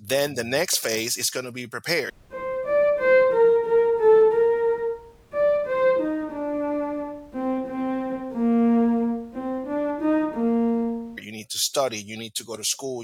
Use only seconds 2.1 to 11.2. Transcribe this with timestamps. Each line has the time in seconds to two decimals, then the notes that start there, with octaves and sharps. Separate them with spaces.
2.32 C5
2.65 D5
2.99 C5
3.32 A#4
3.66 A#4
3.99 A4
4.33 A#4
5.33 D5
5.66 C5
6.00 D#4
6.33 D4
7.34 C4
7.67 C4
8.33 A#3
9.34 C4
9.67 D4
10.01 D#4
10.34 A#3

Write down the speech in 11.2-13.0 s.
You need to study. You need to go to school.